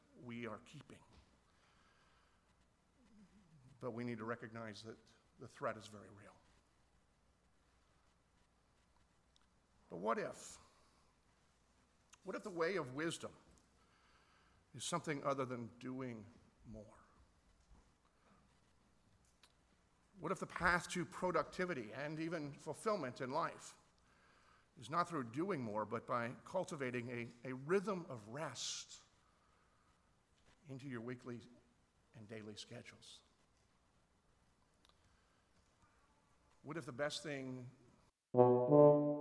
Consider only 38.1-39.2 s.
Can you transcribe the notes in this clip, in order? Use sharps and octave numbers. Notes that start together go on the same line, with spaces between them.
B2
D3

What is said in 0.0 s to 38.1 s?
we are keeping. But we need to recognize that the threat is very real. But what if? What if the way of wisdom is something other than doing more? What if the path to productivity and even fulfillment in life is not through doing more, but by cultivating a, a rhythm of rest into your weekly and daily schedules? What if the best thing